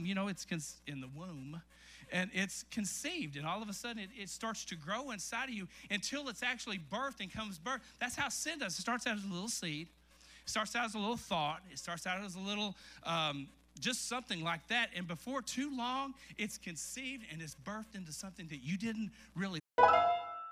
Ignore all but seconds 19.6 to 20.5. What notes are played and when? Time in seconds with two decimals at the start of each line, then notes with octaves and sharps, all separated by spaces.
19.78 B4
19.83 G#5
19.88 E6
19.93 F5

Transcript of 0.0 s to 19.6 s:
You know, it's in the womb, and it's conceived, and all of a sudden it, it starts to grow inside of you until it's actually birthed and comes birth. That's how sin does. It starts out as a little seed. It starts out as a little thought. It starts out as a little um, just something like that. And before too long, it's conceived and it's birthed into something that you didn't really